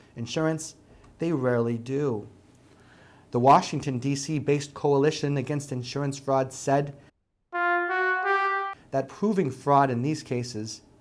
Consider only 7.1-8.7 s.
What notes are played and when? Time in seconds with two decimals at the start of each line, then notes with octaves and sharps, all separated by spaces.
7.54 F4
7.89 F#4
8.24 G4